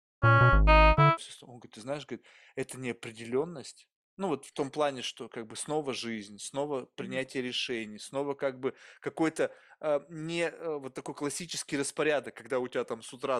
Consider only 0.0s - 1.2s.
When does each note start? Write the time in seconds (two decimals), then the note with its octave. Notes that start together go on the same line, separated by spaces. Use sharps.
0.23 A#2 C#4
0.41 B2
0.53 G#1
0.68 D#4
0.98 D3 E4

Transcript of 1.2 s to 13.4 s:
все, он говорит, ты знаешь, говорит, это неопределенность, ну вот в том плане, что как бы снова жизнь, снова принятие решений, снова как бы какой-то э, не э, вот такой классический распорядок, когда у тебя там с утра